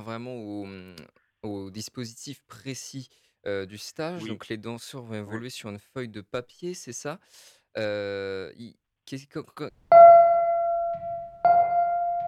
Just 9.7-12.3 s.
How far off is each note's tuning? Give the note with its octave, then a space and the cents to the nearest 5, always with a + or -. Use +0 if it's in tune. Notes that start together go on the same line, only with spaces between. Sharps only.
F5 -45
F5 -10